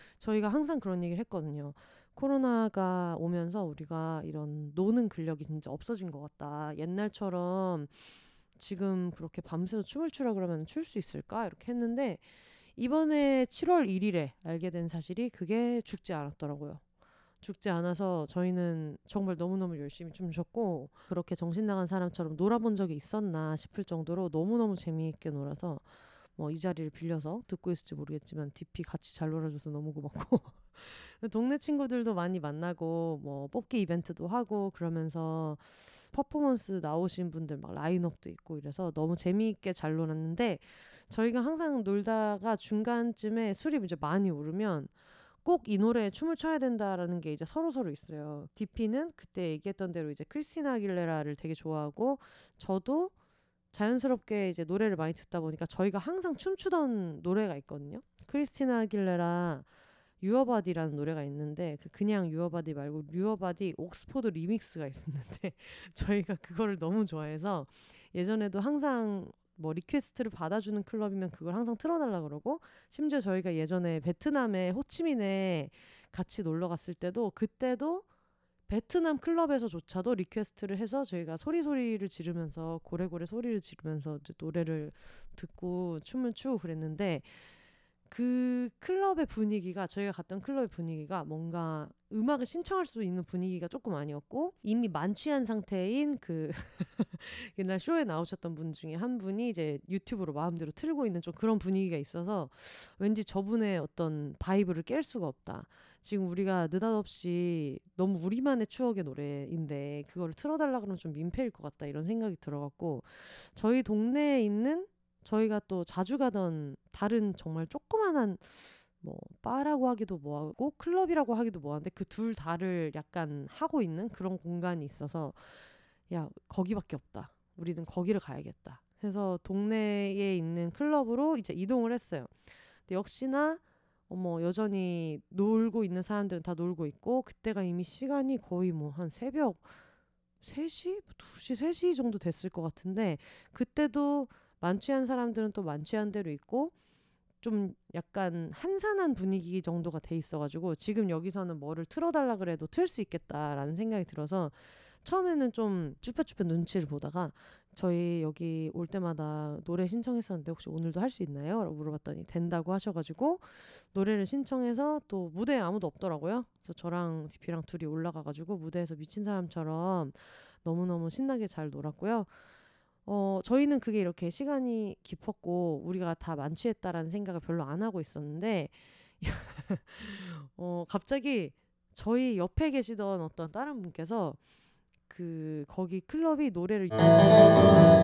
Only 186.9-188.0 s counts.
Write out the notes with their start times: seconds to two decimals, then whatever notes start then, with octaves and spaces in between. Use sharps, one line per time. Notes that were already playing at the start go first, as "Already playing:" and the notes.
Already playing: A2
186.99 E3 F#3
187.19 E3 G3
187.30 A3
187.37 A2 G3
187.56 F#2 G3
187.76 E3